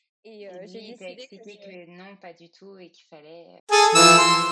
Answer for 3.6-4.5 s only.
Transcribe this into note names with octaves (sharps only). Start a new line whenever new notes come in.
G#4 A4 G#5
E3 F3 E6
C6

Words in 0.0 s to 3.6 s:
et, euh, j'ai décidé expliqué que, non, pas du tout, et qu'il fallait.